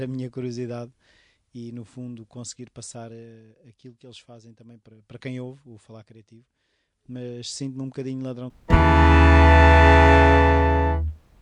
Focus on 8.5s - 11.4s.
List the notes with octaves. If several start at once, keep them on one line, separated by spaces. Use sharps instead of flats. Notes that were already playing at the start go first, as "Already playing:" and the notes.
D#2 C#3 E3 C#4 A5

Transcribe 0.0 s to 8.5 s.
a minha curiosidade e no fundo conseguir passar uh, aquilo que eles fazem também para, para quem ouve, o Falar Criativo mas sinto-me um bocadinho ladrão